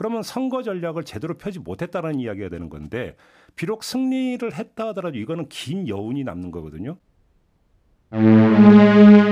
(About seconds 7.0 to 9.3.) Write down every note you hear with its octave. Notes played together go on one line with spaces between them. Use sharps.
A2
G#3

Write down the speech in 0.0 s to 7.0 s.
그러면 선거 전략을 제대로 펴지 못했다는 이야기가 되는 건데 비록 승리를 했다 하더라도 이거는 긴 여운이 남는 거거든요.